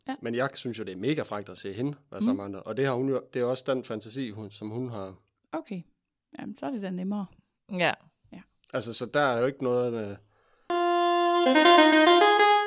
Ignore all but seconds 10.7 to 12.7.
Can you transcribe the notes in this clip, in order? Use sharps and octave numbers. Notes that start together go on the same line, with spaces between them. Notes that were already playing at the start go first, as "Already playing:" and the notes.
Already playing: F4
C4
D#4
F4
D#4
D#4
F4
G#4
G#4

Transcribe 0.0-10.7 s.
Ja. Men jeg synes jo, det er mega frækt at se hende være sammen med andre. Og det, har hun jo, det er også den fantasi, hun, som hun har. Okay, Jamen, så er det da nemmere. Ja. Altså, så der er jo ikke noget med,